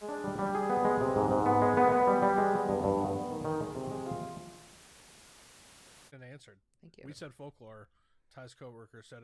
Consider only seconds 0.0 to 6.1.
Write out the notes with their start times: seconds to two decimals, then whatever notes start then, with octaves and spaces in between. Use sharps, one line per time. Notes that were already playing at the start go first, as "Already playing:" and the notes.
Already playing: G#3
0.09 D4
0.24 G3
0.39 G3
0.55 G#4
0.70 B3
0.85 G#3
1.01 C3
1.16 G#2
1.31 G#2
1.46 B3
1.62 G#3
1.77 B3
1.92 B3
2.07 G3
2.22 G3
2.38 G#3
2.54 B3
2.69 G2
2.84 G2
3.00 B3
3.14 B3
3.30 D#3
3.45 D#3
3.61 G#3
3.75 C3
3.91 G#3
4.06 F4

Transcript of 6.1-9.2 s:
and answered. thank you We said folklore. Ty's coworker said